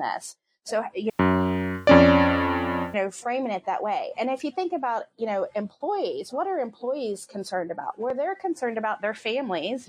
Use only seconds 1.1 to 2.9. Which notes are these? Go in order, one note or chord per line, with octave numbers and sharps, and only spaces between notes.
F#2
F2 C#4 D5